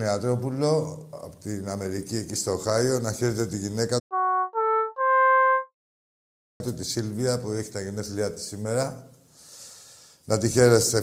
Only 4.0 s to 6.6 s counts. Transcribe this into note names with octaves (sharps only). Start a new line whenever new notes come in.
F#4
A4
C5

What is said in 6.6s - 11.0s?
του, τη Σίλβια, που έχει τα γενέθλιά της σήμερα. Να τη χαίρεστε,